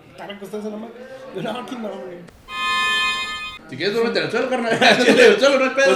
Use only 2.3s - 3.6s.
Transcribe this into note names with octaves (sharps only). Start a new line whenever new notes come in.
C6 D#6 A6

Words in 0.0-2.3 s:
estar acostados en la hamaca. Yo, no, aquí no, güey.